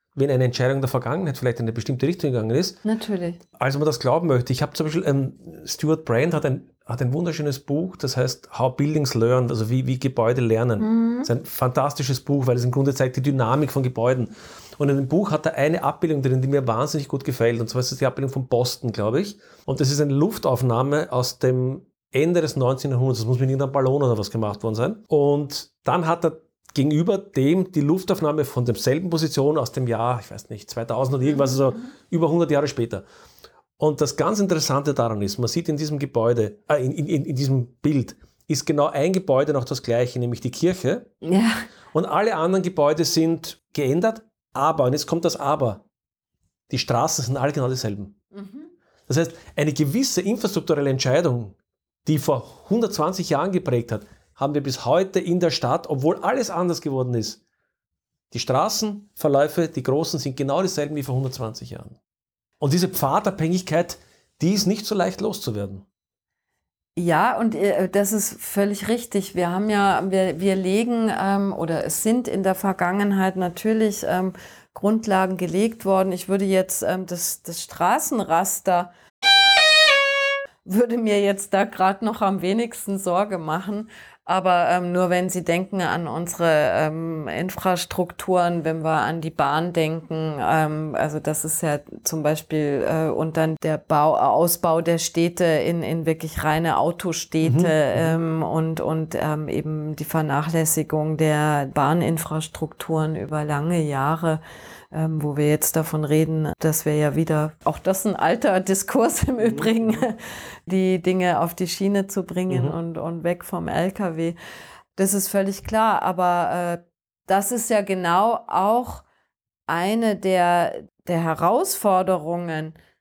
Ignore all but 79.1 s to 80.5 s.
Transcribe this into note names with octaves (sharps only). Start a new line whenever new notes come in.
G5
D#5
C#5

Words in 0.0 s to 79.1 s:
wenn eine Entscheidung der Vergangenheit vielleicht in eine bestimmte Richtung gegangen ist. Natürlich. Als man das glauben möchte. Ich habe zum Beispiel, ähm, Stuart Brand hat ein, hat ein wunderschönes Buch, das heißt How Buildings Learn, also wie, wie Gebäude lernen. Mhm. Das ist ein fantastisches Buch, weil es im Grunde zeigt die Dynamik von Gebäuden. Und in dem Buch hat er eine Abbildung drin, die mir wahnsinnig gut gefällt. Und zwar ist das die Abbildung von Boston, glaube ich. Und das ist eine Luftaufnahme aus dem Ende des 19. Jahrhunderts. Das muss mit irgendeinem Ballon oder was gemacht worden sein. Und dann hat er gegenüber dem die Luftaufnahme von derselben Position aus dem Jahr, ich weiß nicht, 2000 oder irgendwas, also über 100 Jahre später. Und das ganz Interessante daran ist, man sieht in diesem Gebäude, äh, in, in, in diesem Bild, ist genau ein Gebäude noch das gleiche, nämlich die Kirche. Ja. Und alle anderen Gebäude sind geändert, aber, und jetzt kommt das Aber, die Straßen sind alle genau dieselben. Das heißt, eine gewisse infrastrukturelle Entscheidung, die vor 120 Jahren geprägt hat, haben wir bis heute in der Stadt, obwohl alles anders geworden ist. Die Straßenverläufe, die großen, sind genau dieselben wie vor 120 Jahren. Und diese Pfadabhängigkeit, die ist nicht so leicht loszuwerden. Ja, und äh, das ist völlig richtig. Wir haben ja, wir, wir legen ähm, oder es sind in der Vergangenheit natürlich ähm, Grundlagen gelegt worden. Ich würde jetzt ähm, das, das Straßenraster